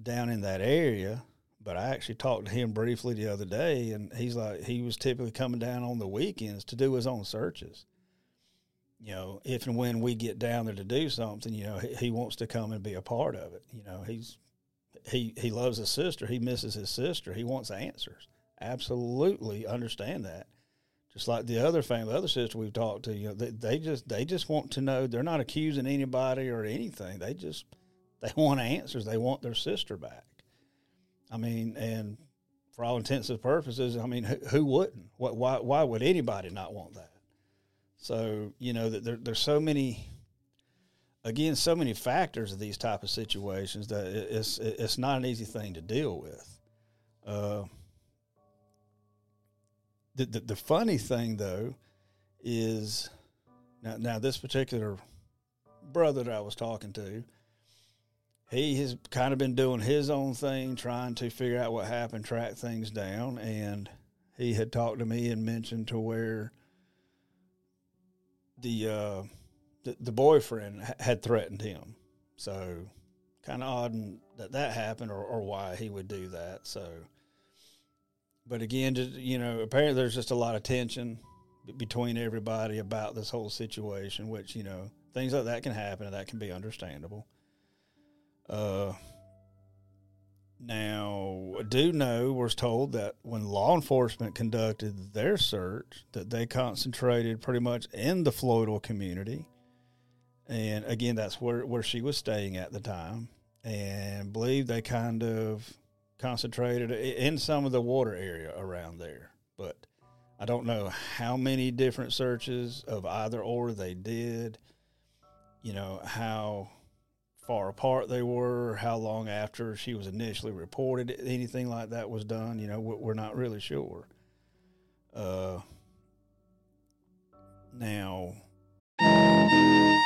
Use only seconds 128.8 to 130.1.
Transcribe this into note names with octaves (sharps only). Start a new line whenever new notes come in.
F#2 C#3 E3 G#3 A#5
E2 B2 G#3 D#4 A#5